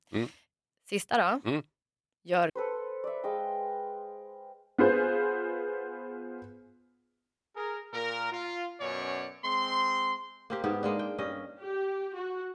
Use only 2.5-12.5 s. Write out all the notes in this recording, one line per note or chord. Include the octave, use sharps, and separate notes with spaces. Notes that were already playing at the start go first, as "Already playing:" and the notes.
A4 B4 C5
D5 E5
G#3 D#5 F5 G5
B3 F4 G#4 C5
G#4 A#4
A#2 A#4
F4
F#2 B2 C#4 C#5 D5
G#3 C4 C6
A#3 C4 G4
G#2 B3 G4
G#3 A#3 D4
G5
G2 C#4 D#5
G4
F#4